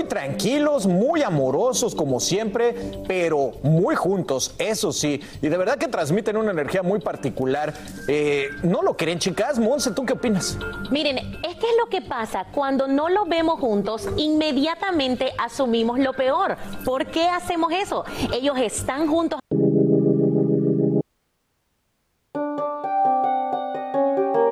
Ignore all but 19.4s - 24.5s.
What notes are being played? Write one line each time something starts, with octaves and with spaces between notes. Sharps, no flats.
C#3 E3 G3 G#3
D4
D4
G5
C4
F#5
F#5
D#5
C#4
G4
A#3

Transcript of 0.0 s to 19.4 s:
tranquilos, muy amorosos como siempre, pero muy juntos, eso sí. Y de verdad que transmiten una energía muy particular. Eh, ¿No lo creen, chicas? Monse, ¿tú qué opinas? Miren, es que es lo que pasa cuando no los vemos juntos, inmediatamente asumimos lo peor. ¿Por qué hacemos eso? Ellos están juntos,